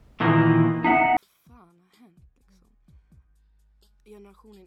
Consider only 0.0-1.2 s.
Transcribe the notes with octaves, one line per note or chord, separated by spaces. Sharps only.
A#2 D#3 E3 A#3
D#4 E5 F#5